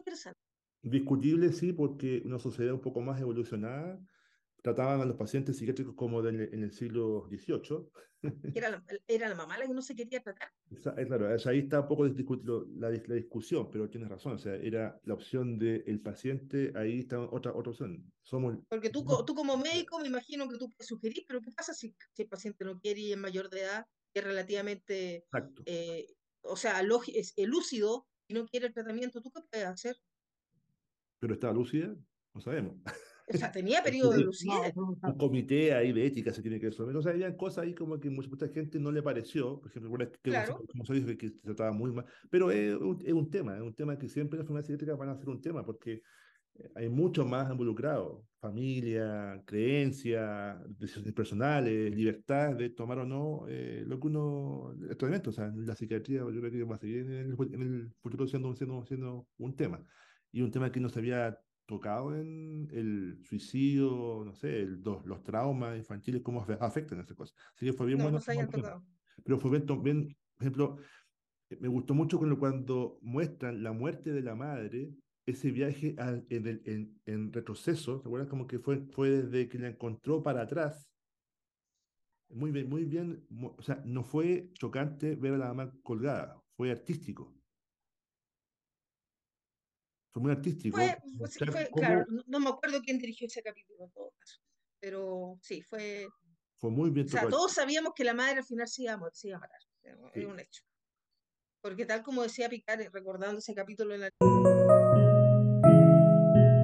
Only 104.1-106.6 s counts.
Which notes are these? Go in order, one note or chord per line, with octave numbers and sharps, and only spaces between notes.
A#2 F#3 B4
C#5
D#5
B2 G#3
C#3 E3 G#3 E5
B2 G#3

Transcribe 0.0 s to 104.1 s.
interesante. Discutible, sí, porque una sociedad un poco más evolucionada trataban a los pacientes psiquiátricos como del- en el siglo XVIII. Era la, era la mamá la que no se quería tratar. Esa- eh, claro, sea, ahí está un poco la, la discusión, pero tienes razón, o sea, era la opción del paciente, ahí está otra, otra opción. Somos... Porque tú, tú como médico me imagino que tú puedes sugerir, pero ¿qué pasa si, si el paciente no quiere y es mayor de edad, que es relativamente, eh, o sea, es, es lúcido y no quiere el tratamiento? ¿Tú qué puedes hacer? pero estaba lúcida, no sabemos. O sea, tenía periodo de lucidez. un comité ahí de ética se tiene que resolver. O sea, había cosas ahí como que mucha, mucha gente no le pareció. Por ejemplo, recuerda que Claro. como se dijo que, se trataba muy mal. Pero es un, es un tema, es un tema que siempre las enfermedades psiquiátricas van a ser un tema porque eh, hay mucho más involucrado. Familia, creencia, decisiones personales, libertad de tomar o no eh, lo que uno, tratamiento. O sea, la psiquiatría yo creo que va a seguir en el, en el futuro siendo, siendo, siendo un tema. Y un tema que no se había tocado en el suicidio, no sé, el- los, los traumas infantiles, cómo afe- afectan esas cosas. Así que fue bien No, bueno. no. Pero fue bien, bien, por ejemplo, me gustó mucho cuando, cuando muestran la muerte de la madre, ese viaje al- en, el, en, en retroceso, ¿te acuerdas? Como que fue, fue desde que la encontró para atrás. Muy bien, muy bien. O sea, no fue chocante ver a la mamá colgada, fue artístico. Fue muy artístico. Fue, fue, sí, mostrar fue- cómo claro, no, me acuerdo quién dirigió ese capítulo en todo caso, pero sí, fue, fue muy bien o sea, todos sabíamos que la madre al final se iba a, se iba a matar, era Sí. un hecho. Porque tal como decía Picard, eh, recordando ese capítulo de la